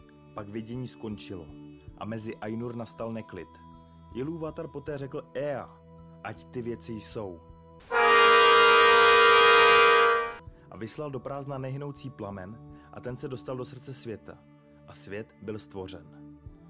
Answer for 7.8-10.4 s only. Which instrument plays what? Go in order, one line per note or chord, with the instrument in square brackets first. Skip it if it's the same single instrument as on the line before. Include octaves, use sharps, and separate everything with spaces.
[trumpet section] A#3 D#4 G#4 A#4 B4 F5